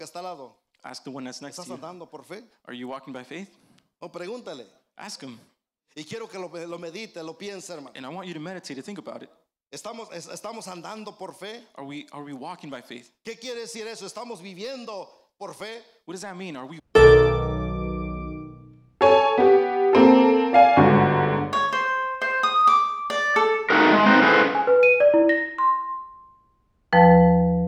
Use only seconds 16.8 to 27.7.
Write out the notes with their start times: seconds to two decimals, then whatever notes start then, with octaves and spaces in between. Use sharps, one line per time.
16.95 B1 D#3 A4 A#4 D6
19.01 A4 C#5 G#5
19.38 B3 G4
19.93 A#3 C4 A4
20.53 D5 F5 G#5
20.77 G1 G#2 D3 F#4 C#6
21.53 C#5
21.72 C5
22.22 C5
22.43 D#6
22.67 D6
23.10 D5
23.36 A4
23.70 A3 D#4 F#4 G#4 A#4
23.92 G#3
24.05 C4 D#4 B4 C5
24.23 C#4 E4 G#4 A4 B4 C5
24.55 G#5
24.67 B4
24.83 D#7
25.00 D5
25.14 E4
25.29 A#6
25.58 C6
26.93 D#2 F3 B4 A5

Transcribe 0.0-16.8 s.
está al lado. Ask the one that's next to ¿Estás you. andando por fe? Are you walking by faith? O pregúntale. Ask him. Y quiero que lo, lo medite, lo piense, hermano. And I want you to meditate to think about it. ¿Estamos, es- ¿Estamos andando por fe? Are we are we walking by faith? ¿Qué quiere decir eso? ¿Estamos viviendo por fe? What does that mean? Are we